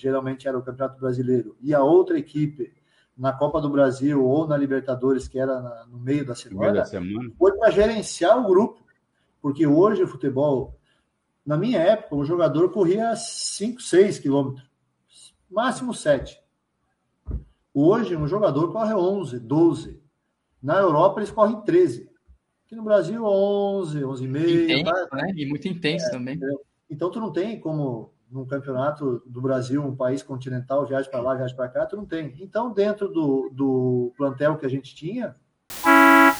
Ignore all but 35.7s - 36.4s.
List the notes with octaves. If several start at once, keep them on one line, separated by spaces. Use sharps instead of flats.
C#4 E4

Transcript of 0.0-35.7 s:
geralmente era o Campeonato Brasileiro, e a outra equipe na Copa do Brasil ou na Libertadores, que era na, no meio da semana, da semana. foi para gerenciar o grupo. Porque hoje o futebol, na minha época, o jogador corria 5, 6 quilômetros, máximo 7. Hoje, um jogador corre 11, 12. Na Europa, eles correm 13. Aqui no Brasil, 11, 11,5. Intenso, tá? né? E muito intenso é, também. Então, tu não tem como num campeonato do Brasil, um país continental, viaja para lá, viaja para cá, tu não tem. Então, dentro do, do plantel que a gente tinha,